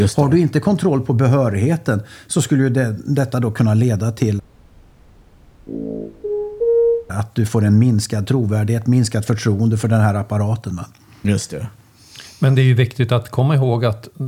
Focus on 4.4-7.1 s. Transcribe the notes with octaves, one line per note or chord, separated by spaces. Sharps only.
A1
G#4
A#4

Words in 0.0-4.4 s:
Har du inte kontroll på behörigheten så skulle ju det, detta då kunna leda till